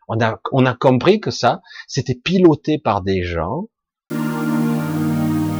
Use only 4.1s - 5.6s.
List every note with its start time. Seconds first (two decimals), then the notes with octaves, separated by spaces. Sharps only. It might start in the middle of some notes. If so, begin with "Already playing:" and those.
Already playing: D#3 A#3 D4 F4 A#4
4.75 G2 D#3 A#3 D#4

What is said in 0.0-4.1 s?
On a, on a compris que ça, c'était piloté par des gens